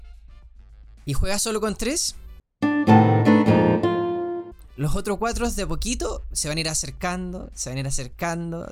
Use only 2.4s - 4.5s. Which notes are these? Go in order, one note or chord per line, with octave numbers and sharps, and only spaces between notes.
D4
A2 C3 D#3 B3 A5
A3 D4 D#4 B4
F2 A#2 F3 G#3 D#4
F4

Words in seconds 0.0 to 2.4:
Y juegas solo con 3.